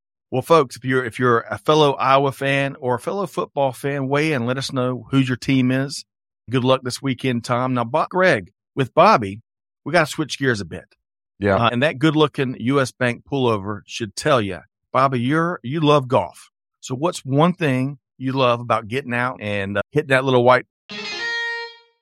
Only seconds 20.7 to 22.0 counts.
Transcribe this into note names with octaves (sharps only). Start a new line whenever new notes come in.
G#3
A4
G#4
F4
A#4